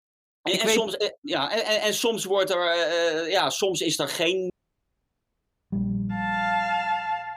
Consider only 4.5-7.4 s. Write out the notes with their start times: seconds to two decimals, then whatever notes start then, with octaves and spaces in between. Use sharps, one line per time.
5.72 A#1 G3
6.14 F5 A5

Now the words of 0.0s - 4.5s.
En, en soms, ja, en, en, soms wordt er, uh, ja, soms is er geen